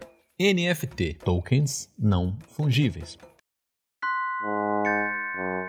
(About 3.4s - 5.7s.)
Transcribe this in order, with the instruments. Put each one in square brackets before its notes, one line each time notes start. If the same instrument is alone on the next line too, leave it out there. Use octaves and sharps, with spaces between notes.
[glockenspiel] C6 F#6 B6
[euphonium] G#2
[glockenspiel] G6 A6 C#7
[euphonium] F#2